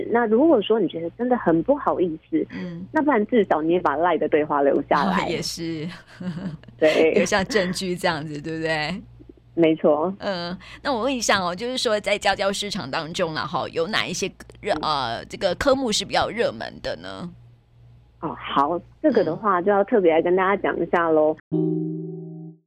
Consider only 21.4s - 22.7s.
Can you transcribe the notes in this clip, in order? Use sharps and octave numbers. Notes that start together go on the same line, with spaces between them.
E3 D#4 F#4 G4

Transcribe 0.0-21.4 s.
嗯、那如果说你觉得真的很不好意思，嗯，那不然至少你也把赖的对话留下来，哦、也是，对， 留下证据这样子，对不对？没错。嗯，那我问一下哦，就是说在教教市场当中然后有哪一些热呃这个科目是比较热门的呢？哦，好，这个的话就要特别来跟大家讲一下喽。